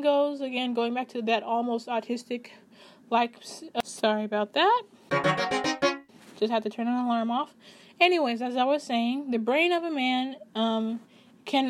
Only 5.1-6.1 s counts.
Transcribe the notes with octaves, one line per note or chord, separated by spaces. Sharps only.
C#3 F3
D#3 F#3
F#3 A#3
G#3 C4
C4 D#4
C#4 F4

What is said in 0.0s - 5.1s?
goes, again, going back to that almost autistic, like, uh, sorry about that.